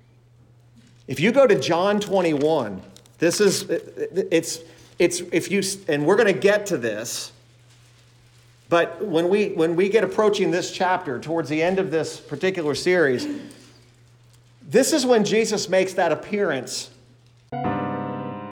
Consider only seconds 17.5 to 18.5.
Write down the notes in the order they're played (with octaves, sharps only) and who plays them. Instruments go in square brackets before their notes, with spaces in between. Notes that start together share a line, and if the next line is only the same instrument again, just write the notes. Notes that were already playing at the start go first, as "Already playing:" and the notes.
[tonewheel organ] C#3 B3 B4 [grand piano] F5 F#5
[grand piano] G#2 G3 D4